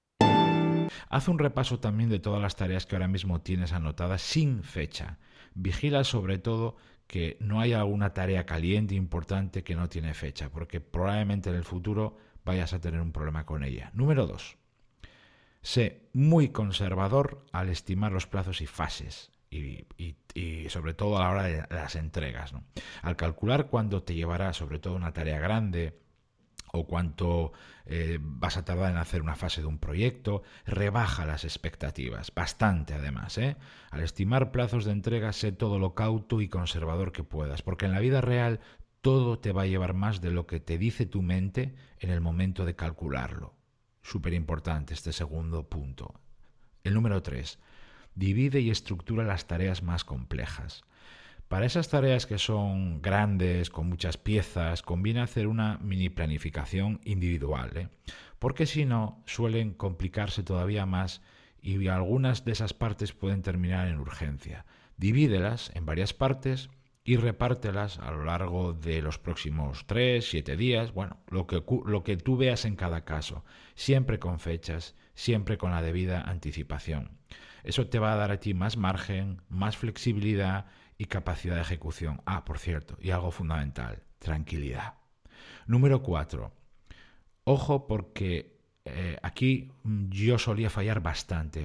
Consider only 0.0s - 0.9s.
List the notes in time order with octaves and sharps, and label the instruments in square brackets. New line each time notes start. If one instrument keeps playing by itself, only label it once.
[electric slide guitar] E3 G3 D4 [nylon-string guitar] A5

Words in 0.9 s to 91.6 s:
Haz un repaso también de todas las tareas que ahora mismo tienes anotadas sin fecha. Vigila sobre todo que no haya alguna tarea caliente importante que no tiene fecha, porque probablemente en el futuro vayas a tener un problema con ella. Número 2. Sé muy conservador al estimar los plazos y fases. Y, sobre todo a la hora de las entregas. Al calcular cuándo te llevará sobre todo una tarea grande o cuánto eh, vas a tardar en hacer una fase de un proyecto, rebaja las expectativas, bastante además. ¿eh? Al estimar plazos de entrega, sé todo lo cauto y conservador que puedas, porque en la vida real todo te va a llevar más de lo que te dice tu mente en el momento de calcularlo. Súper importante este segundo punto. El número 3. Divide y estructura las tareas más complejas. Para esas tareas que son grandes, con muchas piezas, conviene hacer una mini planificación individual, ¿eh? porque si no suelen complicarse todavía más y algunas de esas partes pueden terminar en urgencia. Divídelas en varias partes y repártelas a lo largo de los próximos tres, siete días, bueno, lo que, lo que tú veas en cada caso, siempre con fechas, siempre con la debida anticipación. Eso te va a dar a ti más margen, más flexibilidad y capacidad de ejecución. Ah, por cierto, y algo fundamental, tranquilidad. Número 4. Ojo porque eh, aquí yo solía fallar bastante.